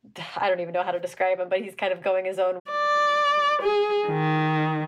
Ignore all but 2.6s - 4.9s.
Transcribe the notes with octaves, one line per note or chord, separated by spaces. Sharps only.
D5
G#4
D#3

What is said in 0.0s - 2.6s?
I don't even know how to describe him, but he's kind of going his own